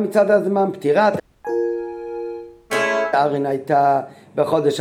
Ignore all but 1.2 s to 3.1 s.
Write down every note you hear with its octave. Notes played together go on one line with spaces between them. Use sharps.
F4 A#4 G#5
G#3 A3 C#4 E4 G6 B6 C#7